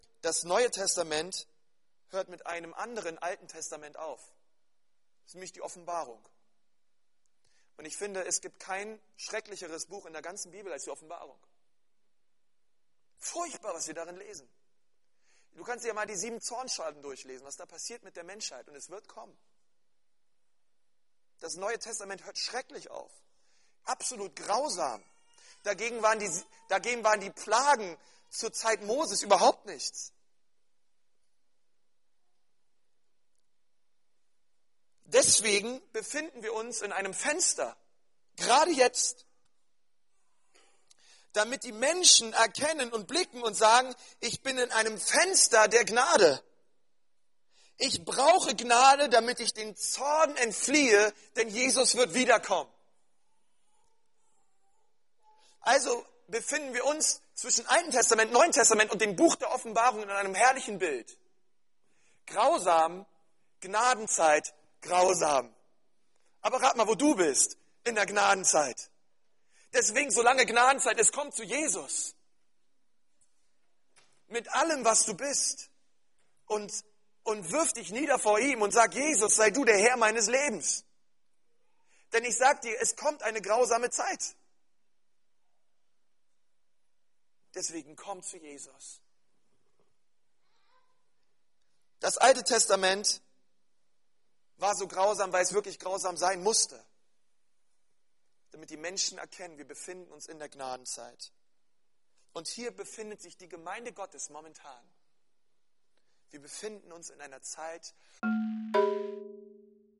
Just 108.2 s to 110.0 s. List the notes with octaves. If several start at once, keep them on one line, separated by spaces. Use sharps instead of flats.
A3
G4 G#4 D#5 B5